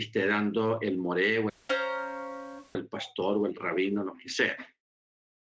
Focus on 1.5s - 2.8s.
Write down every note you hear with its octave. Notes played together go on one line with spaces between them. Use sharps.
C#4 C5 F5 A#5